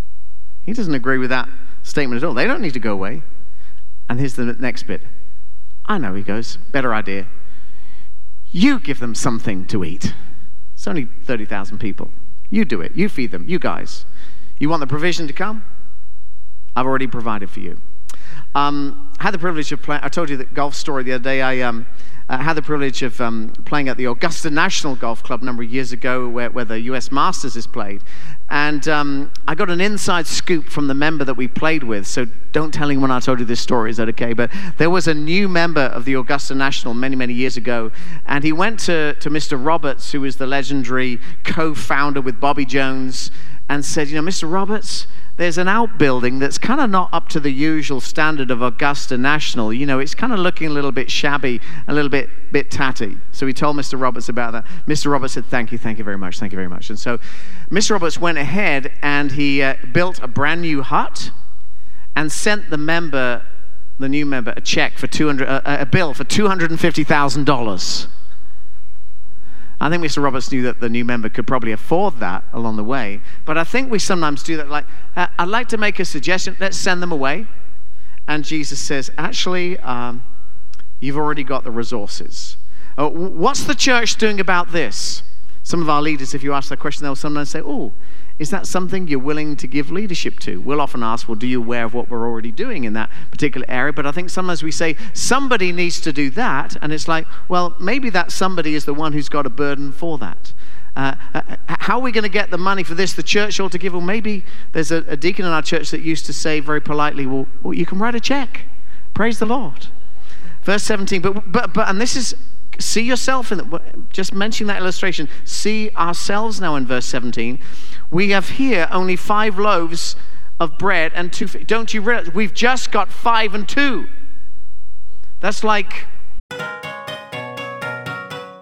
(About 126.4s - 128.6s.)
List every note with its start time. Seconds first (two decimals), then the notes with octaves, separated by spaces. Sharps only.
126.51 B4
126.59 G#3 A#4
126.83 G#3 C#5
127.07 G#3 D#5
127.32 B2 C#5
127.57 F#3 C#5
127.81 B2 A#4
128.06 F#3 A#4
128.30 F#3 B4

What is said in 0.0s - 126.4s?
He doesn't agree with that statement at all. They don't need to go away. And here's the next bit. I know, he goes, better idea. You give them something to eat. It's only 30,000 people. You do it. You feed them. You guys. You want the provision to come? I've already provided for you. Um, I had the privilege of playing. I told you that golf story the other day. I um, uh, had the privilege of um, playing at the Augusta National Golf Club a number of years ago, where, where the U.S. Masters is played. And um, I got an inside scoop from the member that we played with. So don't tell anyone I told you this story. Is that okay? But there was a new member of the Augusta National many, many years ago, and he went to, to Mr. Roberts, who was the legendary co-founder with Bobby Jones, and said, "You know, Mr. Roberts." There's an outbuilding that's kind of not up to the usual standard of Augusta National. You know, it's kind of looking a little bit shabby, a little bit bit tatty. So we told Mr. Roberts about that. Mr. Roberts said, "Thank you, thank you very much, thank you very much." And so Mr. Roberts went ahead and he uh, built a brand new hut and sent the member, the new member, a check for 200, uh, a bill for two hundred and fifty thousand dollars. I think Mr. Roberts knew that the new member could probably afford that along the way. But I think we sometimes do that. Like, uh, I'd like to make a suggestion. Let's send them away. And Jesus says, actually, um, you've already got the resources. Uh, what's the church doing about this? Some of our leaders, if you ask that question, they'll sometimes say, oh, is that something you're willing to give leadership to? We'll often ask, well, do you aware of what we're already doing in that particular area? But I think sometimes we say, somebody needs to do that. And it's like, well, maybe that somebody is the one who's got a burden for that. Uh, uh how are we going to get the money for this? The church ought to give. Well, maybe there's a, a deacon in our church that used to say very politely, well, well, you can write a check. Praise the Lord. Verse 17. But, but, but, and this is see yourself in the, just mentioning that illustration see ourselves now in verse 17 we have here only five loaves of bread and two. Don't you realize we've just got five and two? That's like